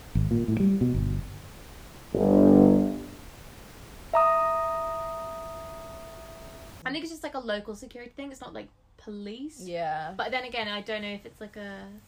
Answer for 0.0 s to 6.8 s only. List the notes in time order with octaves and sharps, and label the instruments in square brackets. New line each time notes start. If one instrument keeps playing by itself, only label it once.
[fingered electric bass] G#1
A#2
A2
G3
B2
G1
[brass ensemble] G1
[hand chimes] E5 A#5 D#6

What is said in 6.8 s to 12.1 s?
I think it's just like a local security thing. It's not like police. Yeah. But then again, I don't know if it's like a.